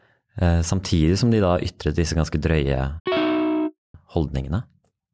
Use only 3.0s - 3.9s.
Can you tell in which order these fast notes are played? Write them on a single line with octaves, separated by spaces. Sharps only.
F#4 E5 D#4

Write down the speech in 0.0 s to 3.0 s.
Eh, samtidig som de da ytret disse ganske drøye